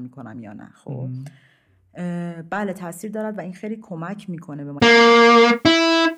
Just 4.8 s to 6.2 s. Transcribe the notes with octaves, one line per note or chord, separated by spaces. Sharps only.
A#3
E4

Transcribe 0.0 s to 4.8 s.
می‌کنم یا نه خب؟ بله تاثیر دارد و این خیلی کمک می‌کنه به ما.